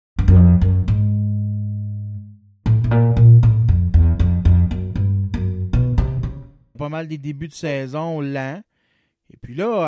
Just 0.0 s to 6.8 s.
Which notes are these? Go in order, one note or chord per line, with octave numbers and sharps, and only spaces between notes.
G2
F#2
F2
F#2
G#2
A2
A2
A#2
A#2
A2
F2
E2
F2
F2
F#2
G2
F#2
B2
C3
C#3